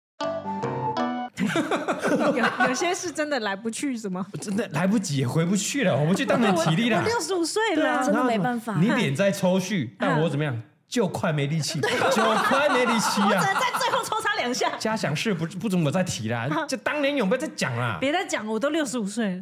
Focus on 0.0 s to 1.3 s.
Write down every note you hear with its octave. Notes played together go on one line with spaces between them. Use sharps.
G1 D4 E5
G3 A5
G1 D2 C3 A#4
B3 E4 D5 F#5